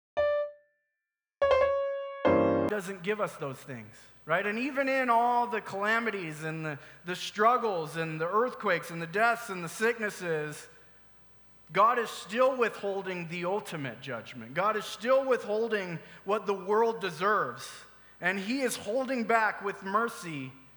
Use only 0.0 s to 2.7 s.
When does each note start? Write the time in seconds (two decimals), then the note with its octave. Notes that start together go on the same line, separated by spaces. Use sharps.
0.17 D5
1.42 C#5
1.51 C5
1.61 C#5
2.25 G2 E3 G3 A#3 C#4 C5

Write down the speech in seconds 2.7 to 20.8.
doesn't give us those things right? And even in all the calamities and the, the struggles and the earthquakes and the deaths and the sicknesses, God is still withholding the ultimate judgment. God is still withholding what the world deserves. And He is holding back with mercy